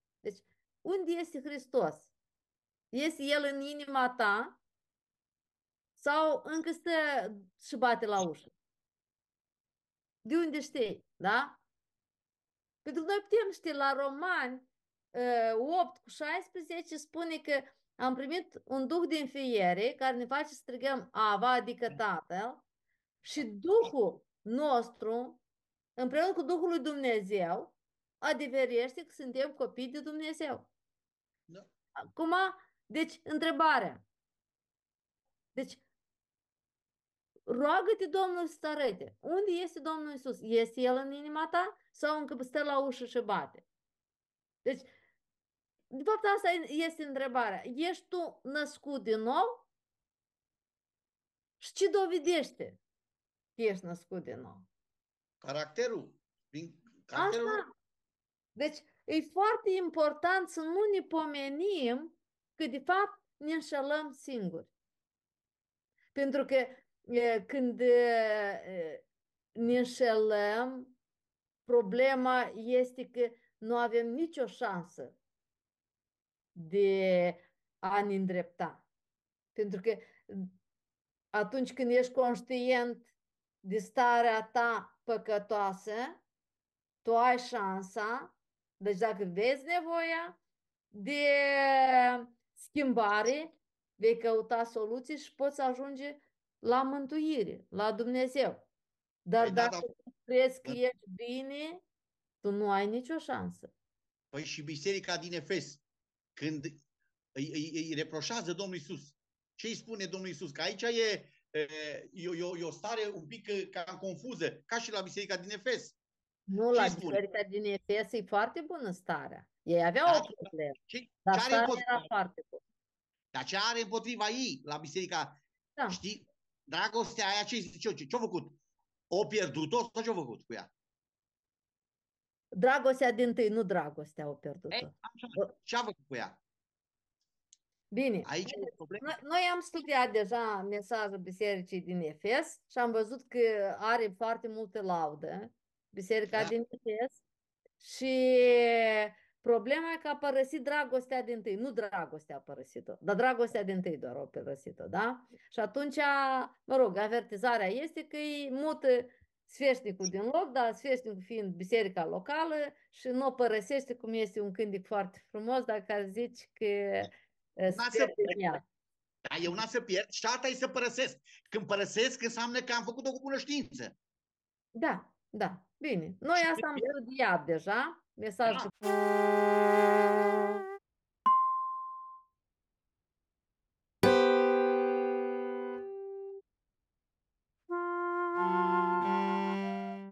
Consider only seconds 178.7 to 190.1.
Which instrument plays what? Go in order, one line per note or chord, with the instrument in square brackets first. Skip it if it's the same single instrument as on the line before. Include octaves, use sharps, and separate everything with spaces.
[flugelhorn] G#3 [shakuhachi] G4
[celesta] C6
[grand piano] B3 C5 [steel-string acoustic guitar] G4
[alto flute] F4
[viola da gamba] F#3 [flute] A5
[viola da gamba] G3
[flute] F5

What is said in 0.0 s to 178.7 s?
Deci, unde este Hristos? Este El în inima ta? Sau încă stă și bate la ușă? De unde știi? Da? Pentru că noi putem ști la Romani uh, 8 cu 16 spune că am primit un duh de înfiere care ne face să strigăm Ava, adică Tatăl, și Duhul nostru, împreună cu Duhul lui Dumnezeu, adeverește că suntem copii de Dumnezeu. Da. Acum, deci, întrebarea. Deci, roagă-te Domnul să arăte. Unde este Domnul Isus? Este El în inima ta sau încă stă la ușă și bate? Deci, de fapt, asta este întrebarea. Ești tu născut din nou? Și ce dovedește că ești născut din nou? Caracterul. Prin caracterul Asta. Deci, e foarte important să nu ne pomenim că, de fapt, ne înșelăm singuri. Pentru că e, când e, ne înșelăm, problema este că nu avem nicio șansă de a ne îndrepta. Pentru că atunci când ești conștient de starea ta păcătoasă, tu ai șansa, deci dacă vezi nevoia de schimbare, vei căuta soluții și poți ajunge la mântuire, la Dumnezeu. Dar Păi da, dacă dar- tu crezi că ești bine, tu nu ai nicio șansă. Păi și biserica din Efes, când îi, îi, îi reproșează Domnul Isus, ce îi spune Domnul Isus? Că aici e, e, e, o- e o stare un pic e, cam confuză, ca și la biserica din Efes. Nu, Ce la spune? biserica din Efes e foarte bună starea. Ei aveau Da, o problemă, Ce, dar ce are starea împotriva? era foarte bună. Dar ce are împotriva ei la biserica? Da. Știi? Dragostea aia ce ce ce ce-a făcut? O pierdut-o sau ce-a făcut cu ea? Dragostea din tâi, nu dragostea au pierdut-o. Așa, ce a făcut cu ea? Bine, Aici e problema. noi, noi am studiat deja mesajul bisericii din Efes și am văzut că are foarte multă laudă biserica Da. din Efes și problema e că a părăsit dragostea din tâi, nu dragostea a părăsit-o, dar dragostea din tâi doar a părăsit-o, da? Și atunci, mă rog, avertizarea este că îi mută sfeșnicul din loc, dar sfeșnicul fiind biserica locală și nu o părăsește, cum este un cântec foarte frumos, dar care zici că uh, N-a sper să de ea. Dar eu n-am să pierd și alta e să părăsesc. Când părăsesc, înseamnă că am făcut-o cu cunoștință. Da, da, bine. Noi asta am studiat deja, mesajul Da.